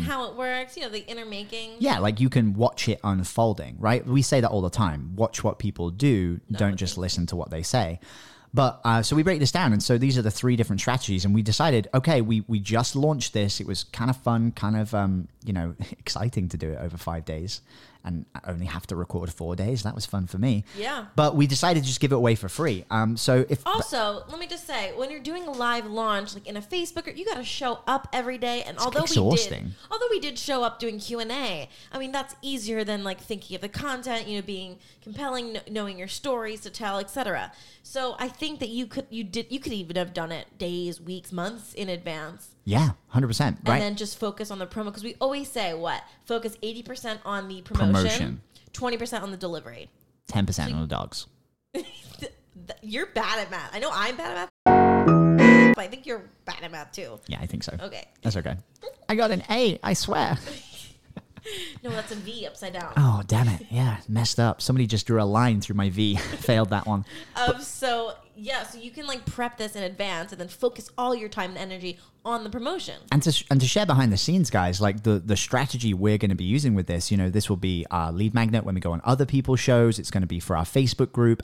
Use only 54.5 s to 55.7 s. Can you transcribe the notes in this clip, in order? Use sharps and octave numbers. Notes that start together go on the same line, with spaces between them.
F#1 A#3 F#4 F#5 A#5
E2 E3 D#6
A#3 C#4 F#4 B4 C5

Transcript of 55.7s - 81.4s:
but I think you're bad at math too. Yeah, I think so. Okay. That's okay. I got an A, I swear. No, that's a V upside down. Oh, damn it. Yeah, messed up. Somebody just drew a line through my V. Failed that one. Um, so yeah, so you can like prep this in advance and then focus all your time and energy on the promotion. And to, and to share behind the scenes, guys, like the, the strategy we're going to be using with this, you know, this will be our lead magnet when we go on other people's shows. It's going to be for our Facebook group.